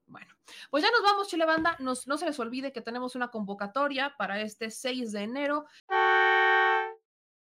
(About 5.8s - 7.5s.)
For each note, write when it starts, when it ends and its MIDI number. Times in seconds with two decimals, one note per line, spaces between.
5.91 6.88 66
5.91 6.88 69
5.91 6.88 79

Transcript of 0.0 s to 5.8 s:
Bueno, pues ya nos vamos, Chile Banda. no se les olvide que tenemos una convocatoria para este 6 de enero